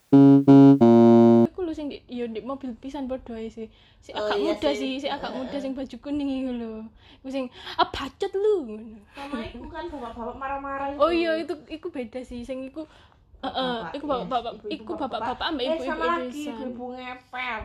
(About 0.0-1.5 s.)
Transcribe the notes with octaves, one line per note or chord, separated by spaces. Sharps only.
C#3
C#3
A#2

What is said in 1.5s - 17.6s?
iku lho sing di yo di mobil pisan padha ae sih si Oh, agak iya muda sih. sih si agak muda sing baju kuning iku lho iku sing ah bacot lu sama ibu kan bapak-bapak marah-marah itu oh iya itu iku beda sih sing iku Heeh, Bapak, iku bapak-bapak, iku bapak-bapak ambek eh ibu-ibu sama lagi ibu-ibu ngepet